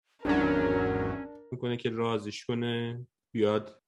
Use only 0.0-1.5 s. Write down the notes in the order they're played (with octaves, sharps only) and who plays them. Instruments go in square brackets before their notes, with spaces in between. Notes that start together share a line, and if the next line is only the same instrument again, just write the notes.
[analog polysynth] G#1 E2 F#3 [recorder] C#4 [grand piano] D4 [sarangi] A#4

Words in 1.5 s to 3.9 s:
می‌کنه که رازیش کنه بیاد